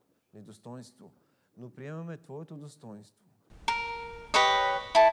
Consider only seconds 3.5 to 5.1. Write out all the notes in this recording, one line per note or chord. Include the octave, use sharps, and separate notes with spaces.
A#4
G4 B4 C#5 D#5
E4 A5